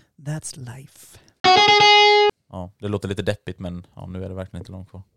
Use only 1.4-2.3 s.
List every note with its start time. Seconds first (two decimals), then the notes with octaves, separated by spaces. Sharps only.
1.45 F#4
1.57 G#4
1.68 G#4
1.81 G#4